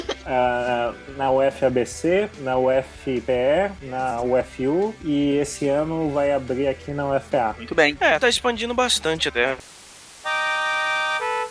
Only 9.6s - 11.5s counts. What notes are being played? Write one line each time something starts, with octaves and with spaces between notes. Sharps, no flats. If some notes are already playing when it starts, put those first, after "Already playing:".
D#5 G5 A#5 D6
A4 B4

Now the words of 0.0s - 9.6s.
Ah, na UFABC, na UFPE, na UFU e esse ano vai abrir aqui na UFA. Muito bem. É, tá expandindo bastante até.